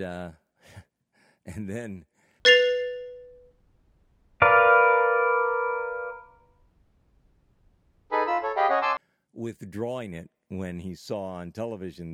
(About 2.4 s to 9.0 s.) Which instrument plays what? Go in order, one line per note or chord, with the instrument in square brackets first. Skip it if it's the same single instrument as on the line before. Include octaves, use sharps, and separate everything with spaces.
[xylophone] B4 A6 C7 F7
[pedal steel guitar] A#4 B4 D5 F5
[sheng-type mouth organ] D#4 G#4 A4 B4 G#5 B5
F4 B5 E6
A4 C#5
G4 G#4 D#5 F5 G5 B5
C#4 C#5 D#5 F#5
G#5 A5 C6 D6 E6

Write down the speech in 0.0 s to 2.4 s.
uh, and then